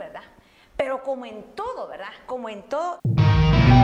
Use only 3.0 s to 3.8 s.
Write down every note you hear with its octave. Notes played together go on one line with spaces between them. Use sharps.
A2
G#2 D#3
A#1
A#2 A#3 E4
G#1 B2 G3 G5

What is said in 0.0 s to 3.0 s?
verdad? Pero como en todo, ¿verdad? Como en todo,